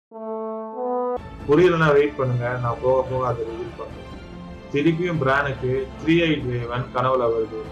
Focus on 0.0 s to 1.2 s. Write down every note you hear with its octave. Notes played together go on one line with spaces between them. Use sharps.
A3
B3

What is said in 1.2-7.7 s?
புரியலன்னா வெயிட் பண்ணுங்க. நான் போக போக அதை ரிவீல் பண்ணுறேன் திருப்பியும் பிரானுக்கு த்ரீ எயிட் ரேவன் கனவுல வருது.